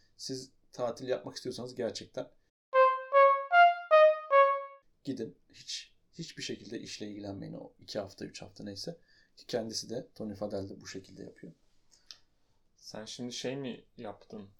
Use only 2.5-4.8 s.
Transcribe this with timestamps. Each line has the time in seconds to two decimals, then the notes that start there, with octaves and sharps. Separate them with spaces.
2.74 C5
3.13 C#5
3.52 F5
3.91 D#5
4.31 C#5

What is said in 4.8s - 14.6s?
gidin. Hiç hiçbir şekilde işle ilgilenmeyin o iki hafta, üç hafta neyse. Ki kendisi de Tony Fadell de bu şekilde yapıyor. Sen şimdi şey mi yaptın?